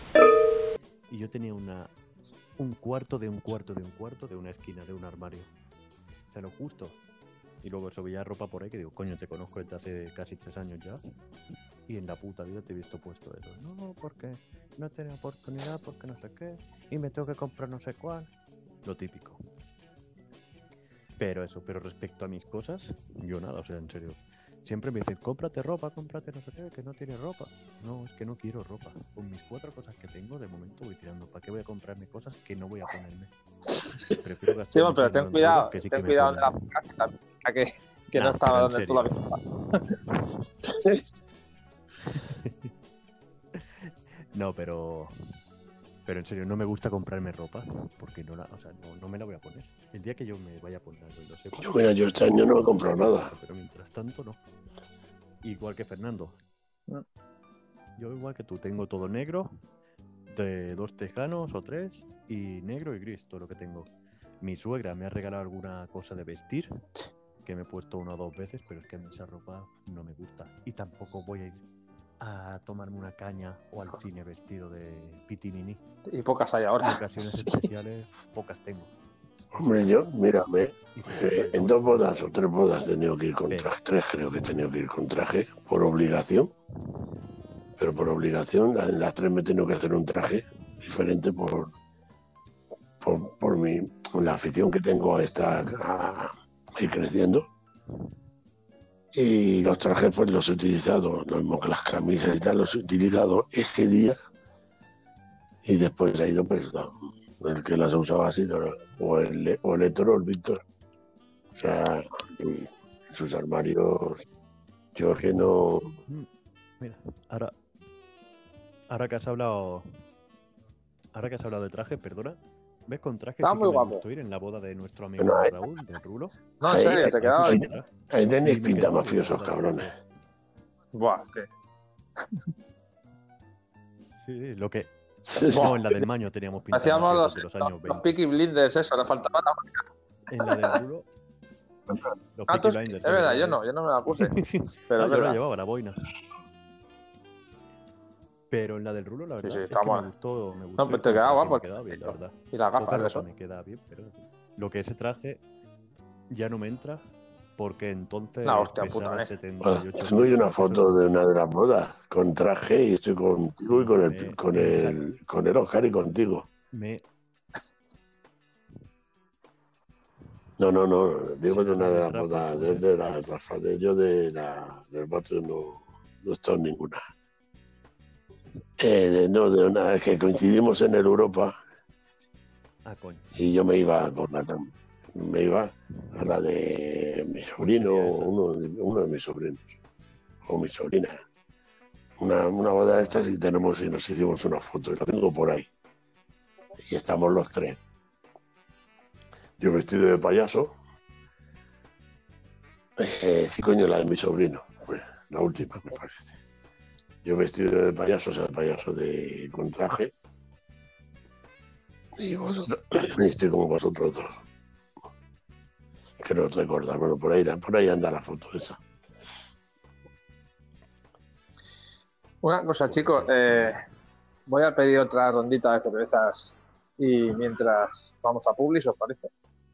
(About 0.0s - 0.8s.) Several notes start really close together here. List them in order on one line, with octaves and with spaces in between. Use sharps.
D#5 A#4 A4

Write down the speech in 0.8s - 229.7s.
y yo tenía una un cuarto de un cuarto de un cuarto de una esquina de un armario. O sea, lo justo. Y luego eso veía ropa por ahí que digo, coño, te conozco desde hace casi tres años ya. Y en la puta vida te he visto puesto eso. No, porque no tenido oportunidad, porque no sé qué. Y me tengo que comprar no sé cuál. Lo típico. Pero eso, pero respecto a mis cosas, yo nada, o sea, en serio. Siempre me dicen, cómprate ropa, cómprate no sé qué, que no tienes ropa. No, es que no quiero ropa. Con mis cuatro cosas que tengo, de momento voy tirando. ¿Para qué voy a comprarme cosas que no voy a ponerme? Prefiero gastar Sí, mucho pero ten cuidado, sí ten cuidado de la vaca, que, no estaba donde tú la habías No, pero. Pero en serio, no me gusta comprarme ropa. Porque no la. O sea, no, no me la voy a poner. El día que yo me vaya a poner algo y lo sepa. Yo, mira, yo este año no he comprado nada. Pero mientras tanto, no. Igual que Fernando. Yo, igual que tú, tengo todo negro. De dos tejanos o tres. Y negro y gris, todo lo que tengo. Mi suegra me ha regalado alguna cosa de vestir. Que me he puesto una o dos veces. Pero es que a mí esa ropa no me gusta. Y tampoco voy a ir a tomarme una caña o al cine vestido de pitinini. Y pocas hay En ahora. ocasiones especiales, pocas tengo. Hombre, yo, mírame, por eh, en dos bodas o tres bodas he tenido que ir con traje. Tres creo que he tenido que ir con traje, por obligación. Pero por obligación, en las tres me he tenido que hacer un traje diferente por, por, por mi, la afición que tengo a, esta, a, a ir creciendo. Y los trajes pues los he utilizado, lo mismo que las camisas y tal, los he utilizado ese día. Y después ha ido pues no, el que las ha usado así, o el, o el o el Víctor. O sea, sus armarios, yo que no. Mira, ahora, ahora que has hablado, ahora que has hablado de traje, perdona, ves con traje Está sí que muy guapo. ir en la boda de nuestro amigo Raúl de Rulo. No, en serio, te quedaba ahí- bien. Ahí tenéis pinta mafiosos, cabrones. Buah, es que. Sí, sí, lo que no en la del Maño teníamos pinta Hacíamos los, de los los, años los 20. Peaky Blinders, eso, le faltaba la En la del Rulo, los Ah, tú Blinders, es verdad, yo no, yo no me la puse. Ah, Pero es yo la llevaba la boina. Pero en la del Rulo, la verdad, sí, es está que me gustó, me gustó. No, pero te quedaba traje, guapo. Me quedaba bien, la verdad. Y las Poca gafas de eso. me queda bien, pero lo que ese traje ya no me entra porque entonces La hostia puta, eh. 78 Tengo ahí una foto de una de las bodas con traje y estoy contigo y con el, Eh, con el, con el Oscar y contigo. Me, No, no, no, digo Sí, de una de las bodas, de, de la Rafa, de yo de la, del Batro no, no he estado en ninguna. Eh, de- no, de una que coincidimos en el Europa ah, coño. y yo me iba con la me iba a la de mi sobrino, uno de, uno de mis sobrinos, o mi sobrina. Una, una boda de estas y tenemos y nos hicimos una foto, y la tengo por ahí. Y estamos los tres. Yo vestido de payaso. Eh, sí, coño, la de mi sobrino, pues, la última, me parece. Yo vestido de payaso, o sea, payaso de con traje. Y vosotros, y estoy como vosotros dos. Creo recordar, bueno, por ahí, por ahí anda la foto esa. Una cosa, chicos, eh, voy a pedir otra rondita de cervezas y mientras vamos a Publis, ¿os parece?